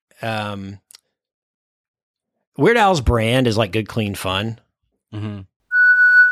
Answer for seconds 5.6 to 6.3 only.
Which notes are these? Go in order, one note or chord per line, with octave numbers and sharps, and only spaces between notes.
F#6
F#6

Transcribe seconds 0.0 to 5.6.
Um, Weird Al's brand is like good, clean fun, Mhm.